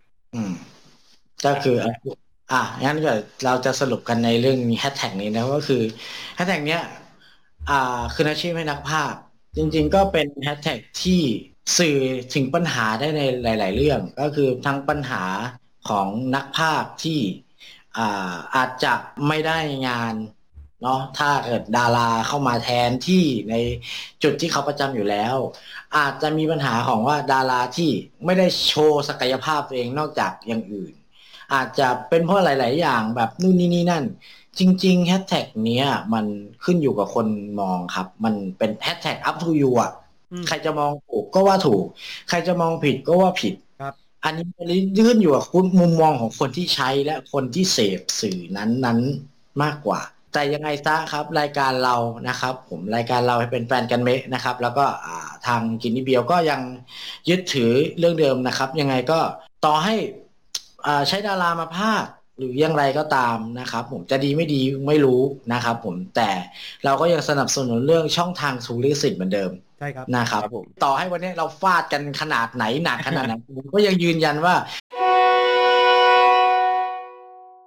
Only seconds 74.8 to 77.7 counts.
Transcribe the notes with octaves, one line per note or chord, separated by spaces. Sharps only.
F#4 B4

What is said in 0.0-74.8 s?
อืมก็คืออะงั้นก็เราจะสรุปกันในเรื่องแฮชแท็กนี้นะก็คือแฮชแท็กเนี้ยอ่า คืนอาชีพให้นักพากย์จริง ๆ ก็เป็นแฮชแท็กที่สื่อถึงปัญหาได้ในหลาย ๆ เรื่อง ก็คือทั้งปัญหาของนักพากย์ที่อ่าอาจจะไม่ได้งานเนาะถ้าเกิดดาราเข้ามาแทนที่ในจุดที่เขาประจำอยู่แล้วอาจจะมีปัญหาของว่าดาราที่ไม่ได้โชว์ศักยภาพตัวเองนอกจากอย่างอื่นอาจจะเป็นเพราะหลาย ๆ อย่างแบบนู่นนี่นี่นั่นจริง ๆ แฮชแท็กเนี้ยมันขึ้นอยู่กับคน มองครับ มันเป็นแฮชแท็ก up to you อะ อืมใครจะมองถูกก็ว่าถูกใครจะมองผิดก็ว่าผิดครับอันนี้มันขึ้นอยู่กับคุณมุมมองของคนที่ใช้และคนที่เสพสื่อนั้นนั้นๆมากกว่าแต่ยังไงซะครับรายการเรานะครับ ผมรายการเราให้เป็นแฟนกันเมะนะครับ แล้วก็อ่าทางกินนี่เบียวก็ยังยึดถือเรื่องเดิมนะครับ ยังไงก็ต่อให้อ่าใช้ดารามาพากย์หรืออยังไรก็ตามนะครับ ผมจะดีไม่ดีไม่รู้นะครับ ผมแต่เราก็ยังสนับสนุนเรื่องช่องทางสูลิขสิทธิ์เหมือนเดิมใช่ครับนะครับครับผมต่อให้วันนี้เราฟาดกันขนาดไหนหนักขนาดไหนผมก็ยังยืนยันว่า